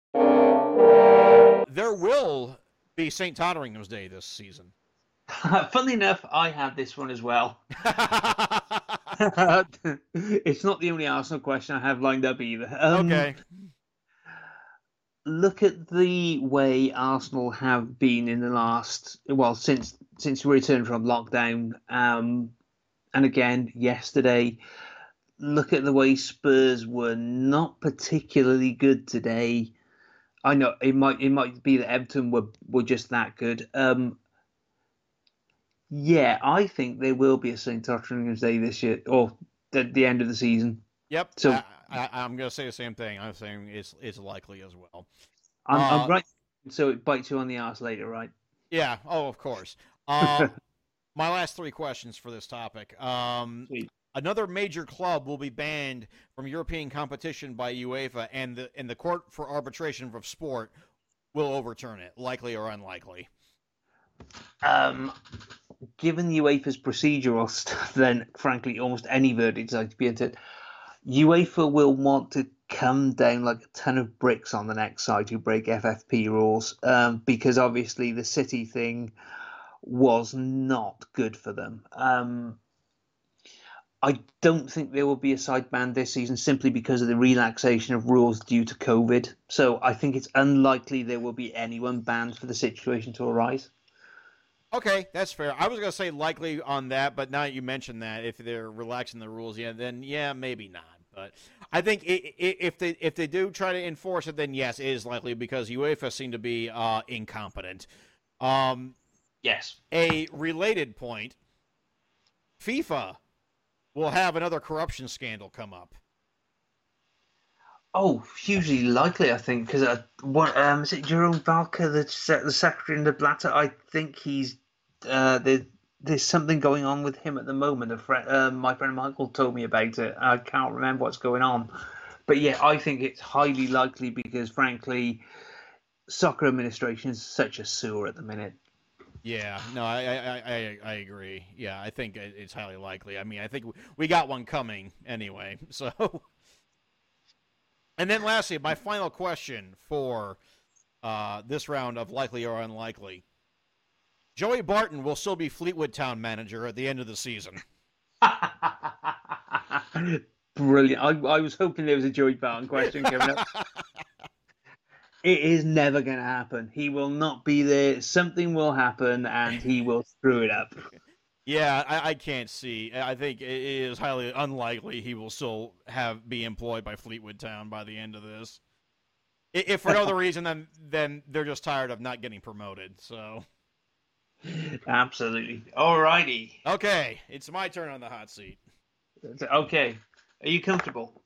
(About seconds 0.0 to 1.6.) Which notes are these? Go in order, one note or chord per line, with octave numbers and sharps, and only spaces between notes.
C#3 A3 C4 D4 A#4
E2 G3 A#3 A#4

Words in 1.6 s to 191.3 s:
there will be st totteringham's day this season Funnily enough, I had this one as well. it's not the only Arsenal question I have lined up either. Um, okay. Look at the way Arsenal have been in the last well since since we returned from lockdown, um, and again yesterday. Look at the way Spurs were not particularly good today. I know it might it might be that Everton were were just that good. Um, yeah, I think there will be a St. Totteringham's Day this year, or at the end of the season. Yep. So I, am going to say the same thing. I'm saying it's it's likely as well. I'm, uh, I'm right. So it bites you on the ass later, right? Yeah. Oh, of course. Uh, my last three questions for this topic. Um, another major club will be banned from European competition by UEFA, and the and the Court for Arbitration of Sport will overturn it, likely or unlikely. Um, given UEFA's procedural stuff, then frankly, almost any verdict is like to be entered. UEFA will want to come down like a ton of bricks on the next side who break FFP rules um, because obviously the City thing was not good for them. Um, I don't think there will be a side ban this season simply because of the relaxation of rules due to COVID. So I think it's unlikely there will be anyone banned for the situation to arise. Okay, that's fair. I was going to say likely on that, but now that you mentioned that, if they're relaxing the rules, yeah, then yeah, maybe not. But I think if they if they do try to enforce it, then yes, it is likely because UEFA seem to be uh, incompetent. Um, yes. A related point: FIFA will have another corruption scandal come up. Oh, hugely likely, I think, because uh, what um, is it? Jerome Valcke, the the secretary in the Blatter. I think he's uh, there, there's something going on with him at the moment. A friend, uh, my friend Michael told me about it. I can't remember what's going on, but yeah, I think it's highly likely because, frankly, soccer administration is such a sewer at the minute. Yeah, no, I, I, I, I agree. Yeah, I think it's highly likely. I mean, I think we got one coming anyway. So, and then lastly, my final question for uh, this round of likely or unlikely. Joey Barton will still be Fleetwood Town manager at the end of the season. Brilliant. I, I was hoping there was a Joey Barton question coming up. it is never going to happen. He will not be there. Something will happen, and he will screw it up. Yeah, I, I, can't see. I think it is highly unlikely he will still have be employed by Fleetwood Town by the end of this. If for no other reason than then they're just tired of not getting promoted. So. Absolutely. Alrighty. Okay, it's my turn on the hot seat. Okay. Are you comfortable?